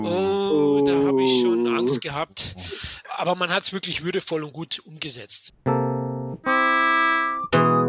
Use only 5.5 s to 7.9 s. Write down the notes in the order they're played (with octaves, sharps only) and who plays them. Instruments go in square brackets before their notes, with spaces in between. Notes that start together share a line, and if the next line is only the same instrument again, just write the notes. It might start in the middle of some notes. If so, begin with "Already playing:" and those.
[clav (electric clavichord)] C3 A#3 A4
[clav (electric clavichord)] C4 [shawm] E4 [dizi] D6
[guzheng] B2 E3 G#3 [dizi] D#6